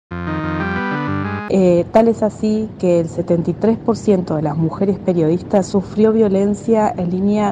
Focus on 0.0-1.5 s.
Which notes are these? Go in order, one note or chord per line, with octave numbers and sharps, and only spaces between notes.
F2
D#3
F2
G3
B3
D3
G2
G#3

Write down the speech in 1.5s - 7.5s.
Eh, tal es así que el 73% de las mujeres periodistas sufrió violencia en línea